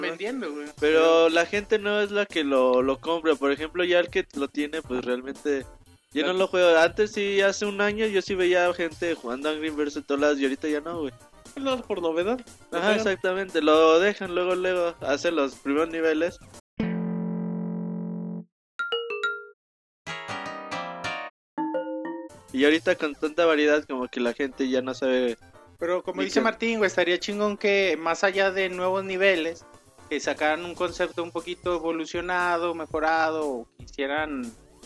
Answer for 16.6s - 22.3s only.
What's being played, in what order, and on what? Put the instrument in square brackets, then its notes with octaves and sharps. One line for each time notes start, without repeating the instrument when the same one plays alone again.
[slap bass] F3 A3
[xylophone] F6
A#4
G#4
F6
[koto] E4 G#4 A#4 C#5
G3 B3 C#4 A#4
D#4
F3 G3 A#3 C4 E4
D#4 F4 F#4 A#4 C#5 D5
[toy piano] D#4
C5
E4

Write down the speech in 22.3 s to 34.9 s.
Y ahorita con tanta variedad como que la gente ya no sabe. Pero como dice que- Martín, güey, estaría chingón que más allá de nuevos niveles, que sacaran un concepto un poquito evolucionado, mejorado, o hicieran,